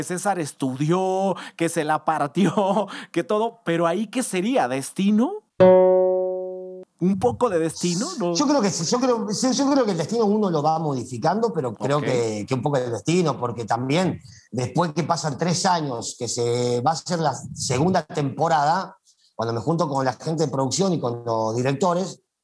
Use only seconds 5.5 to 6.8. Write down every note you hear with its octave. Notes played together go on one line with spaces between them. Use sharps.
F#3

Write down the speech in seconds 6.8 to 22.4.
un poco de destino, ¿no? Yo creo que sí, yo creo, yo creo que el destino uno lo va modificando, pero creo que, que un poco el destino, porque también después que pasan tres años, que se va a hacer la segunda temporada, cuando me junto con la gente de producción y con los directores,